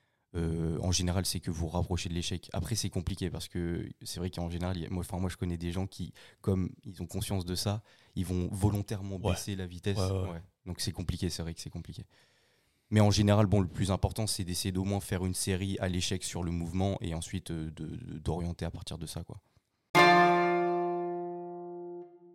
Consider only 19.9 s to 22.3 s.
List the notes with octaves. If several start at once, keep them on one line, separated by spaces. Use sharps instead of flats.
F3 F4 D5